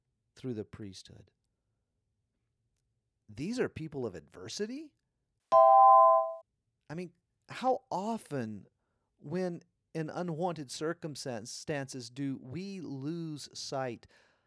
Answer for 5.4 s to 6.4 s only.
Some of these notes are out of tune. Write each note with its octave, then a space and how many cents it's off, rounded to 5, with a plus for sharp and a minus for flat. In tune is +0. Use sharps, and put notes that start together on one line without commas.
E5 +0 G5 +0 C6 -35